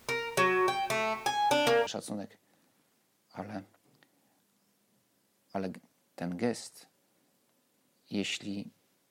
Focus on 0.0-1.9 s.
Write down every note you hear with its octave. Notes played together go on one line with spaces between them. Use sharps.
A#4
F#3
G5
A3
G#5
D4
A#3